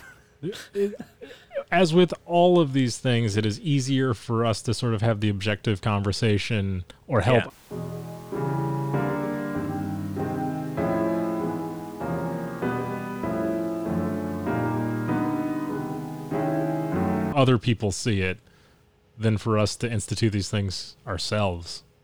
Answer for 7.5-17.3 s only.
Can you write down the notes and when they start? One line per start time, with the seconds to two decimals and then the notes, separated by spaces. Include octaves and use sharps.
7.71 E2 B2 G#3
8.32 C#3 E3 G3
8.93 D3 G3 A#3 D4
9.55 G2 D#3 G3 C4
10.16 C3 D#3 G#3 C4
10.77 A2 F3 G#3 C#4 E4
11.39 G#2 E3 G#3 B3
12.00 E2 C3 F3 A#3 C#4
12.62 B2 G3 B3
13.23 A2 F3 A3 C#4 E4
13.85 F#2 D3 F3 A3 C#4
14.46 A#2 G3 A#3 D#4
15.08 D3 G3 B3 D#4
15.69 C3 D#3 G#3 B3
16.31 C3 D#3 G#3 C#4 E4
16.92 F#2 D#3 F#3 A3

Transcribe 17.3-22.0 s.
other people see it than for us to institute these things ourselves,